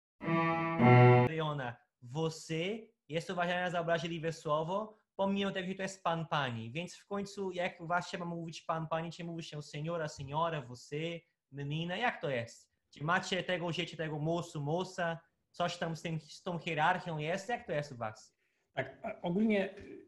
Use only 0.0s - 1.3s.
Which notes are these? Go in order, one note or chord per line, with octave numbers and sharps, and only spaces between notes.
E3
B2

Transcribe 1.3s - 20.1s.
rejonach, włosy jest uważane za obraźliwe słowo, pomimo tego, że to jest pan, pani. Więc w końcu, jak właśnie ma mówić pan, pani, czy mówi się seniora, seniora, włosy, menina, jak to jest? Czy macie tego życia, tego mosu, mosa, coś tam z, tym, z tą hierarchią jest? Jak to jest u was? Tak, ogólnie